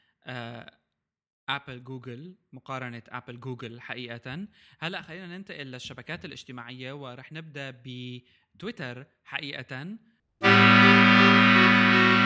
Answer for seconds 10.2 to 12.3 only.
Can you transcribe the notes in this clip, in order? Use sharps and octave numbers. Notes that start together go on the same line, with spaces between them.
A2 G3 B3 G4
G4
G4
F#4
F#4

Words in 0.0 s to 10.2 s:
آه ابل جوجل مقارنة ابل جوجل حقيقه. هلا خلينا ننتقل للشبكات الاجتماعية ورح نبدأ بتويتر حقيقه.